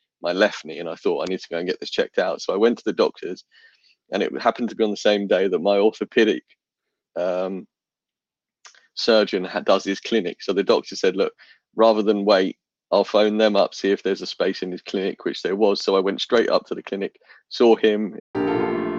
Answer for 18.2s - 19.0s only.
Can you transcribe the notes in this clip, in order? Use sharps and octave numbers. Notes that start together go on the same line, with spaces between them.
A#1 G4 A#4
F4 A4
A#1
F4 A4
A3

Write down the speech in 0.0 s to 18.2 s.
my left knee, and I thought I need to go and get this checked out. So I went to the doctors, and it happened to be on the same day that my orthopedic um, surgeon does his clinic. So the doctor said, look, rather than wait, I'll phone them up, see if there's a space in his clinic, which there was. So I went straight up to the clinic, saw him.